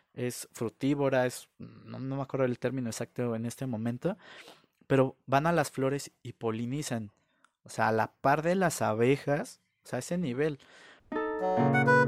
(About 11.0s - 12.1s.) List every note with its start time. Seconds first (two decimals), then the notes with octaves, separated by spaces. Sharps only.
11.12 D#4 A4
11.40 F#3
11.57 A#2 C#3
11.74 F#5
11.87 B4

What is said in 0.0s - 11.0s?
es frutívora, es, no, me acuerdo el término exacto en este momento, pero van a las flores y polinizan. O sea, a la par de las abejas, o sea, a ese nivel.